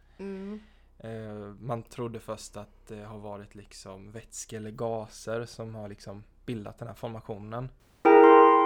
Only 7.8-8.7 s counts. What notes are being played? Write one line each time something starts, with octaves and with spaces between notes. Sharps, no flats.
E4 G#4 A#4 G5 A#5
C6